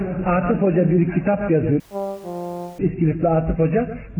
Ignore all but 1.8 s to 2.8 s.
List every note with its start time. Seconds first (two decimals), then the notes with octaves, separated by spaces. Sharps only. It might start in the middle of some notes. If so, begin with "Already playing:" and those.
1.93 G3
2.25 F3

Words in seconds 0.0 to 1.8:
Atıf Hoca bir kitap yazıyor.